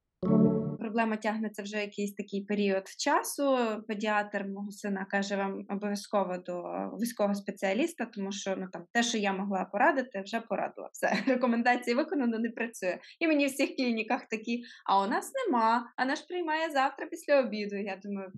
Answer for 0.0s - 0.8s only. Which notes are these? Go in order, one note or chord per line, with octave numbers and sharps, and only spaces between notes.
D3 F#3 A3